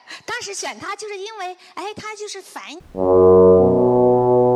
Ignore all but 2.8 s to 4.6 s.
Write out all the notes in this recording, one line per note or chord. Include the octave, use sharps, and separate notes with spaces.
F#2
B2